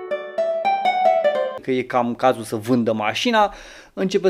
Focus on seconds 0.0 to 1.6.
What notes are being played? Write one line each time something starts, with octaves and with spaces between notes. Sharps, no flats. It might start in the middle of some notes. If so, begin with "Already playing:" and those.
Already playing: F#4 A4
D5
E5
G5
F#5
E5
D5
C5